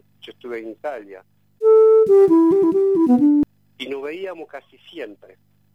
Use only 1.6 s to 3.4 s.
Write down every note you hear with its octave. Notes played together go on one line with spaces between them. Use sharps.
A4
G4
E4
G4
E4
G4
E4
B3
D4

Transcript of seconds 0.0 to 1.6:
yo estuve en Italia.